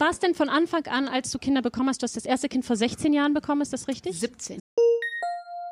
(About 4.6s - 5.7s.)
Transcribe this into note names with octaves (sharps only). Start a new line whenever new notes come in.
A#4
A#6
F5